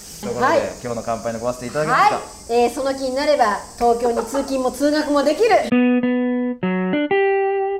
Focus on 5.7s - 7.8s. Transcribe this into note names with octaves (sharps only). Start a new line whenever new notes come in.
B3
B3
F#3
D4
G4